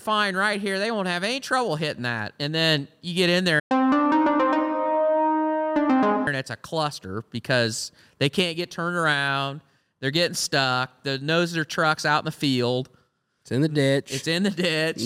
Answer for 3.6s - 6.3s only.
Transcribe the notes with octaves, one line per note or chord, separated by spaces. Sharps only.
C4
D4
D#4
D4
C4
D#4
D4
C4
G#3